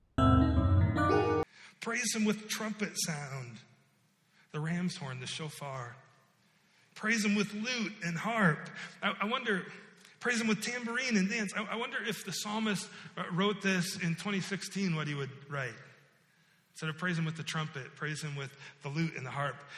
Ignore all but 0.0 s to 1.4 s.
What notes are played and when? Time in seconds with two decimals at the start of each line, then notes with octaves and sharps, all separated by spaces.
0.18 D#2 G#2 B2 C4 E5 E6
0.41 D#4
0.56 F#2
0.77 A2 D#3
0.96 D4 D#4 F5 D6 F#6
1.09 F#4 G#4 A#4 G5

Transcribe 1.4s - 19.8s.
Praise him with trumpet sound, the ram's horn, the shofar. Praise him with lute and harp. I, I wonder, praise him with tambourine and dance. I, I wonder if the psalmist uh, wrote this in 2016, what he would write. Instead of praise him with the trumpet, praise him with the lute and the harp.